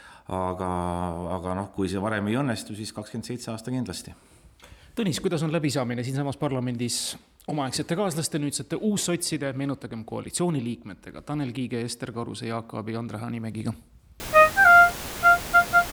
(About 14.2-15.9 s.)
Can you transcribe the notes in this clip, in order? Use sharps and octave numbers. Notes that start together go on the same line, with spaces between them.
D#5
G5
F5
F5
F5
F5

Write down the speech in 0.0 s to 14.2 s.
aga, aga noh, kui see varem ei õnnestu, siis kakskümmend seitse aasta kindlasti. Tõnis, kuidas on läbisaamine siinsamas parlamendis omaaegsete kaaslaste, nüüdsete uussotside, meenutagem koalitsiooniliikmetega Tanel Kiige, Ester Karuse, Jaak Aabi, Andre Hanimägiga